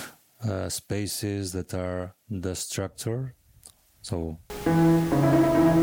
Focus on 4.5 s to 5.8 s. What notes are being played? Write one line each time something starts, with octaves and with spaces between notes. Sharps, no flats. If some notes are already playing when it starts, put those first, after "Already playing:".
Already playing: G#4
E3
C#3 D#4
E4
D#4
E4
E3 D#4
E4